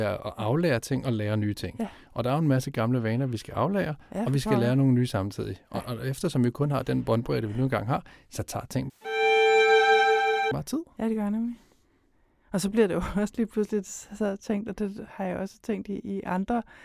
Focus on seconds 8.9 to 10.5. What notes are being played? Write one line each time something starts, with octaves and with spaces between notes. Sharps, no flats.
A4 G5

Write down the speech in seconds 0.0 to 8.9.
at, at aflære ting og lære nye ting. Ja. Og der er jo en masse gamle vaner, vi skal aflære, Ja, og vi skal lære nogle nye samtidig. Og, og eftersom vi kun har den båndbredde, vi nu engang har, så tager ting